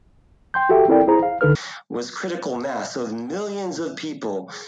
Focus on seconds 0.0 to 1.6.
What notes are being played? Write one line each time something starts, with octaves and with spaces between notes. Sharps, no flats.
G5 C6 G6
F#4 G4 A4 E5 G5
C4 E4 A4 A#4 D5 G5
E4 G#4 C5 A#5
F5
C2 D3 D#4 A4 B4 F6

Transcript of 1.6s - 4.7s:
was critical mass of millions of people